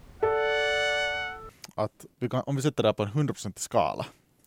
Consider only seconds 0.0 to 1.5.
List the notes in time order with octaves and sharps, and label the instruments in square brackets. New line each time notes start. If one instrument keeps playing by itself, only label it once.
[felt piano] A4 [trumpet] D5 [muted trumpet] F#5